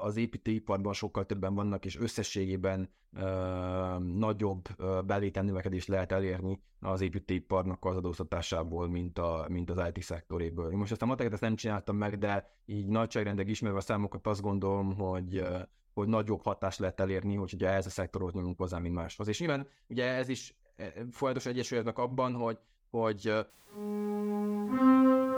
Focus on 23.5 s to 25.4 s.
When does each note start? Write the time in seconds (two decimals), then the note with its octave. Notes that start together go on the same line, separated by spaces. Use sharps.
23.68 G#3
24.68 C4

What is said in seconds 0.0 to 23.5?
az építőiparban sokkal többen vannak, és összességében ö, nagyobb ö, beléten lehet elérni az építőiparnak az adóztatásából, mint, a, mint az IT szektoréből. Én most ezt a mateket ezt nem csináltam meg, de így nagyságrendek ismerve a számokat azt gondolom, hogy hogy nagyobb hatást lehet elérni, hogy ugye ez a szektorhoz nyomunk hozzá, mint máshoz. És nyilván ugye ez is e, folyamatos egyesülhetnek abban, hogy, hogy